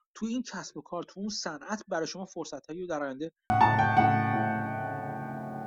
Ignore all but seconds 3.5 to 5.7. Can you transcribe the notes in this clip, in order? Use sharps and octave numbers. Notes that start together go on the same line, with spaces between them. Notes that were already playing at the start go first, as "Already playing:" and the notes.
Already playing: A2 F#5
A2 A5
G5
A2 F#5
A2